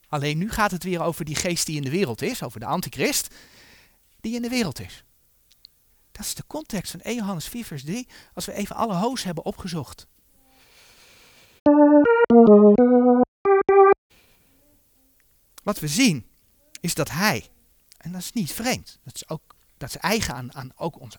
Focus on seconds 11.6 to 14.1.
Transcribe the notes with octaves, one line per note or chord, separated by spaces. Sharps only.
D4
A#4
A#3
G#3
B3
G4
G4